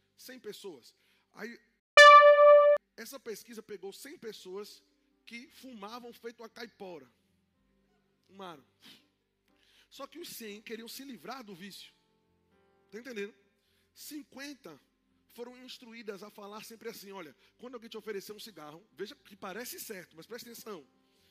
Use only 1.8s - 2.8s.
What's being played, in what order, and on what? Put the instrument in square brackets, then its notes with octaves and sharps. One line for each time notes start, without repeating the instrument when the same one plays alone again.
[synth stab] D5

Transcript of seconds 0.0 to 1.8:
100 pessoas. Aí,